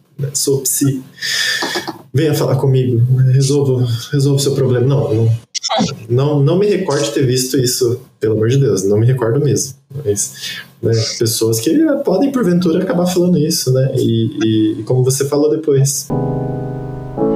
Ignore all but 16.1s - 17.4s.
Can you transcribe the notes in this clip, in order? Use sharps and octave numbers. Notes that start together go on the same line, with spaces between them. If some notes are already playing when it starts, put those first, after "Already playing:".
Already playing: C3 D#3 G#3 B3 D4
E3 A3 C#4